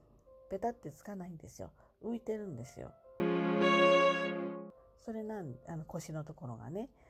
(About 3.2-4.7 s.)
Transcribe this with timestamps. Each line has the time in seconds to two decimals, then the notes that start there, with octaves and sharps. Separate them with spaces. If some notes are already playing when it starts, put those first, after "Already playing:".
Already playing: F3 G#3 C#4
3.61 C#5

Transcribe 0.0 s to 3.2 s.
うペタってつかないんですよ。浮いてるんですよ。